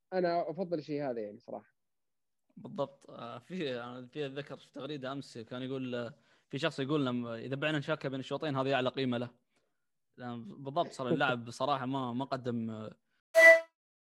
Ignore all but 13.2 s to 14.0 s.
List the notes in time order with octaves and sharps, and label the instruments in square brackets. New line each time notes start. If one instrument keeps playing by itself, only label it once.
[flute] E5